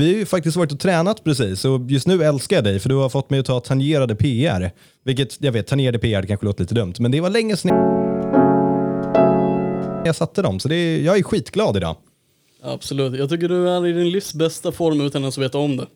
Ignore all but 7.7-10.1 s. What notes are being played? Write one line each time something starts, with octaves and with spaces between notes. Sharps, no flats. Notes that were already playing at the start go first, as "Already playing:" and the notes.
Already playing: C#3 F#3 A3 C#4
C#3 F#3 A3 C#4
C#3 F#3 A3 C#4 E5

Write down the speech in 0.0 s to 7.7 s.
Vi har ju faktiskt varit och tränat precis och just nu älskar jag dig för du har fått mig att ta tangerade PR. Vilket, jag vet, tangerade PR det kanske låter lite dumt, men det var länge sedan